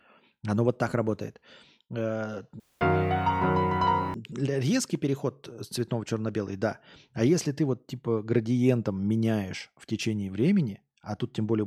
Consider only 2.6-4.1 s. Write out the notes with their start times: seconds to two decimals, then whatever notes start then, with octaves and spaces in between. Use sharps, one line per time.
2.81 F#2 D#3 F#3 F5
2.96 F5
3.11 F#5
3.26 A#5
3.41 F#2 D#3 F#3 B5
3.56 B5
3.71 B5
3.81 B5
3.87 A#5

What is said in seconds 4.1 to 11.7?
резкий переход с цветного в черно-белый, да. А если ты вот типа градиентом меняешь в течение времени, а тут тем более